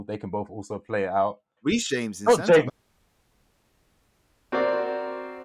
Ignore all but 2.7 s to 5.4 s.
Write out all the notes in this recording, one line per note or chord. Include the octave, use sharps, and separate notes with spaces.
C4 F#4 A#4 C5 D5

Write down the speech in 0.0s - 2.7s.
They can both also play it out. Reece James Not oh, centre James.